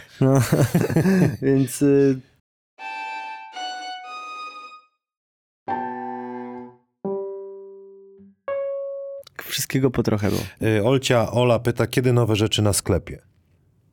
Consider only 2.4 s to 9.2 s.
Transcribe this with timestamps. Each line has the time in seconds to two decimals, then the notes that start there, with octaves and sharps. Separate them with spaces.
2.80 G5 A5
3.53 F#5 F#6
4.05 D#6
5.68 B2 G5 A5
7.05 G3
8.48 C#5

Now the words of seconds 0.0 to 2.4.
No, więc y,